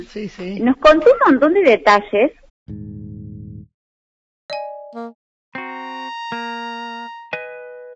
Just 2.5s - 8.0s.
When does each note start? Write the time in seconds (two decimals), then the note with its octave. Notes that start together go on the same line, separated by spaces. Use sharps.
2.68 D#1 G#2
4.50 D5 D#5 G#5
4.95 A#3
5.55 C4 F#4 A#5
6.32 A#3
7.33 B4 D#5 G#5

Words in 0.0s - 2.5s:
sí, sí. Nos contó un montón de detalles